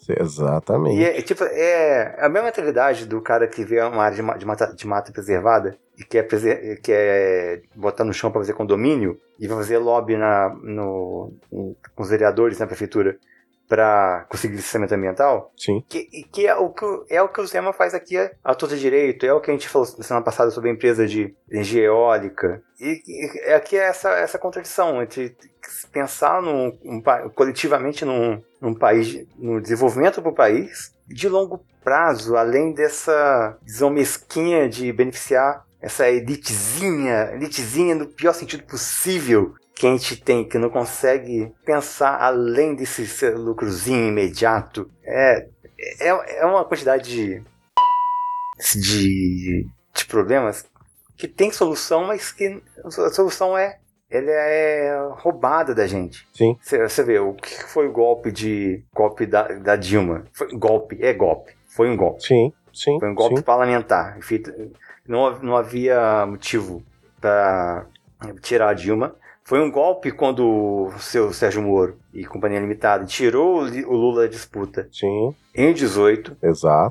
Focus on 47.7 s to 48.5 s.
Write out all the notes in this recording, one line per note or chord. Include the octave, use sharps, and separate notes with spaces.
B5